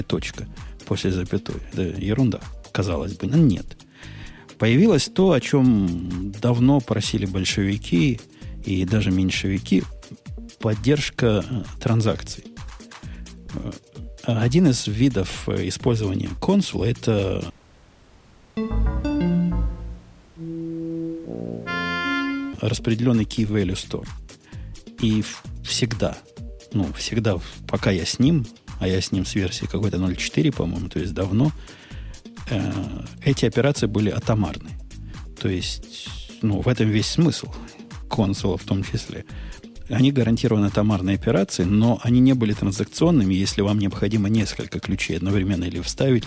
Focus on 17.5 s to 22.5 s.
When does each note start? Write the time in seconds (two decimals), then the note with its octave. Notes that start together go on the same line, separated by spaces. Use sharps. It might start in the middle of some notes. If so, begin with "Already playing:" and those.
18.57 A3
18.71 G#1
18.86 B1
19.05 D4
19.21 F3
19.52 A1
20.38 E3
21.24 A#1
21.66 F2 F4
22.04 C#4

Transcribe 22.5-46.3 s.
распределенный key value store. И всегда, ну, всегда, пока я с ним, а я с ним с версии какой-то 0.4, по-моему, то есть давно, эти операции были атомарны. То есть, ну, в этом весь смысл консула в том числе. Они гарантированы атомарные операции, но они не были транзакционными, если вам необходимо несколько ключей одновременно или вставить,